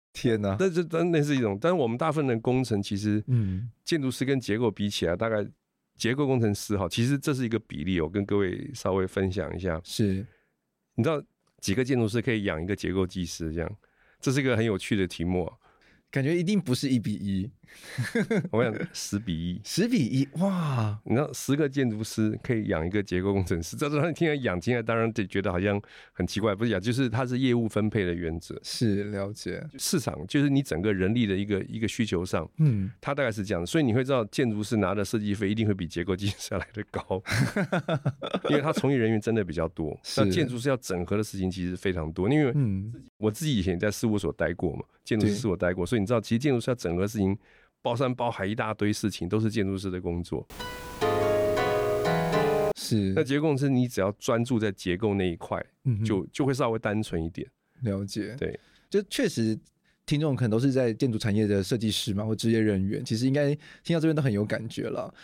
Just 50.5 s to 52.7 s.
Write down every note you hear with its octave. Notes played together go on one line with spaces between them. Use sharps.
B4 B5
F2 G#2 F3 F4 D#5
C#5 F5
G#2 B2 B3 F4 B4 C#5
E3 F#3 F4 A#4 B4
D3 G3 G#3 F4 B4 C5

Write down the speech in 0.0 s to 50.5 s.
天哪！但是真那是一种，但是我们大部分的工程其实，嗯，建筑师跟结构比起来，大概结构工程师哈，其实这是一个比例。我跟各位稍微分享一下，是，你知道几个建筑师可以养一个结构技师？这样，这是一个很有趣的题目。感觉一定不是一比一，我想十比一，十比一，哇！你知道十个建筑师可以养一个结构工程师，这让你听来养进来，当然得觉得好像很奇怪，不是讲，就是它是业务分配的原则，是了解。市场，就是你整个人力的一个一个需求上，嗯，它大概是这样，所以你会知道建筑师拿的设计费一定会比结构技师要来的高，因为他从业人员真的比较多，那建筑师要整合的事情其实非常多，因为嗯，我自己以前在事务所待过嘛，建筑师事务所待过，所以。你知道，其实建筑师要整合事情，包山包海一大堆事情，都是建筑师的工作。